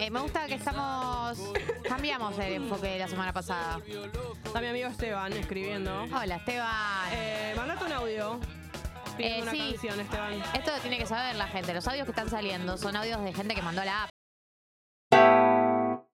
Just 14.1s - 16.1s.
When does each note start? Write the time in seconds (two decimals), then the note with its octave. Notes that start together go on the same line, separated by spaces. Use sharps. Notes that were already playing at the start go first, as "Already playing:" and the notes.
15.12 A2 B3 E4 G4 E5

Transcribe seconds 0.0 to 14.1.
Eh, me gusta que estamos. Cambiamos el enfoque de la semana pasada. Está mi amigo Esteban escribiendo. Hola, Esteban. Eh, mandate un audio. Eh, una sí. canción, Esteban. Esto lo tiene que saber la gente. Los audios que están saliendo son audios de gente que mandó la app.